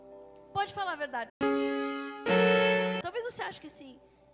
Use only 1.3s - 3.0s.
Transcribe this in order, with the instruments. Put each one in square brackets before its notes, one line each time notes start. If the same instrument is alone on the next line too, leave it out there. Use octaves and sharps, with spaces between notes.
[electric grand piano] C#4 G#4
[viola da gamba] F#3 A4 [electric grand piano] A#4